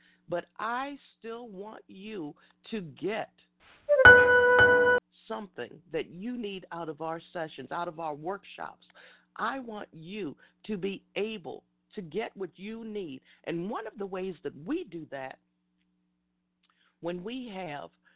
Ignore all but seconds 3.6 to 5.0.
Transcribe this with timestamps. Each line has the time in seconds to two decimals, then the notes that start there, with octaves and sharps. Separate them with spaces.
3.89 D5
3.97 C5
4.05 B4 F#6
4.59 F#6